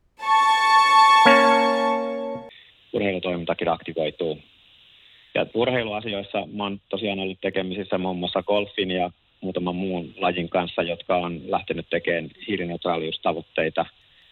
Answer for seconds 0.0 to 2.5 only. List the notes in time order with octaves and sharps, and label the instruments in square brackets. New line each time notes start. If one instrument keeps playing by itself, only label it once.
[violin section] A5 C#6
[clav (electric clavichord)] A#3 C#4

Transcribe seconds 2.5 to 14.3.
urheilutoimintakin aktivoituu. Ja urheiluasioissa mä oon tosiaan ollut tekemisissä muun muassa golfin ja muutaman muun lajin kanssa, jotka on lähtenyt tekemään hiilineutraaliustavoitteita.